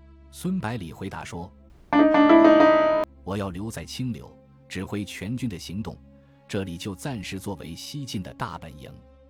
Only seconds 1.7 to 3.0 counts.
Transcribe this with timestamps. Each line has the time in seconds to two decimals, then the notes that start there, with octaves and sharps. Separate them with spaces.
1.93 D4
1.99 D#4
2.14 D4
2.29 E4
2.44 D#4
2.60 D#4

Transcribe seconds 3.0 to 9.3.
：“我要留在清流，指挥全军的行动。”这里就暂时作为西晋的大本营。